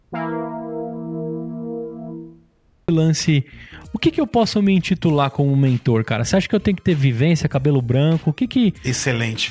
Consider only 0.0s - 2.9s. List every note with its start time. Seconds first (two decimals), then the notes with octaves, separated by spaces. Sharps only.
0.12 E3 A#3 E4